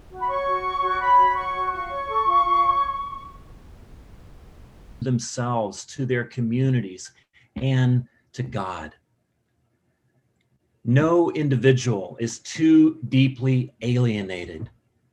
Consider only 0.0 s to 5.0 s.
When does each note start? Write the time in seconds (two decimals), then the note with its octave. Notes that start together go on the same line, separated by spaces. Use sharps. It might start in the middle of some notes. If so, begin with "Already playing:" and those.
0.11 F#4
0.20 B5
0.28 C#5 C#6
0.47 F#4
0.64 C#5
0.82 F#4
0.99 C#5 B5
1.18 F#4
1.35 C#5 C#6
1.54 F#4
1.72 F4 C#6
1.90 C#5
2.08 A4
2.26 F4
2.44 F4
2.61 C#5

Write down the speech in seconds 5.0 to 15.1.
themselves, to their communities, and to God. No individual is too deeply alienated.